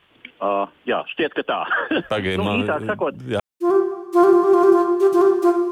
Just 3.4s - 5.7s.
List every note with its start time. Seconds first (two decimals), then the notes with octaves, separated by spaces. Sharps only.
3.61 F4
3.71 G4
4.14 F4
4.24 G4
4.33 F4
4.44 G4
4.54 F4
4.63 G4
4.73 F4
5.00 G4
5.13 F4
5.22 G4
5.43 F4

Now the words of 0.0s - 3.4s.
Uh, jā, šķiet, ka tā. Tagad, nu, īsāk sakot,